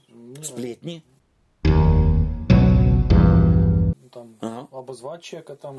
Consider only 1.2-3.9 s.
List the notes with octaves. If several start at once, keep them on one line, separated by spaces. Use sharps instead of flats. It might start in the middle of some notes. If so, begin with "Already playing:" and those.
F1 D#2
G#1 C#2 B2 F#3
A#1 E2 G2